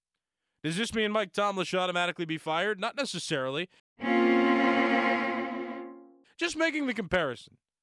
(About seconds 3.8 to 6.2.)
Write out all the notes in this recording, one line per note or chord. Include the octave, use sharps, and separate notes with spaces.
A#3 C4 C#4 F4